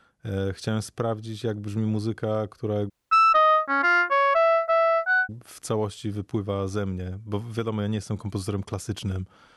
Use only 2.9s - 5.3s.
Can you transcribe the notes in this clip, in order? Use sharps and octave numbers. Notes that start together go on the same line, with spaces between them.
E6
D#5
C#4
F4
C#5
E5
E5
F#5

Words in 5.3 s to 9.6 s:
w całości wypływa ze mnie, bo wiadomo, ja nie jestem kompozytorem klasycznym.